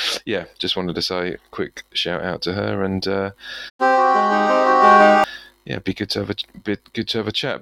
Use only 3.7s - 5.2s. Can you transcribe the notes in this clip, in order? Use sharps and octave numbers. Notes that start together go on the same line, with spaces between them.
C4 G4
F#4
G#3
D#4
C4
F#4
G#3
D#4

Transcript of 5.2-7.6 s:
yeah, it'd be good to have a bit good to have a chat.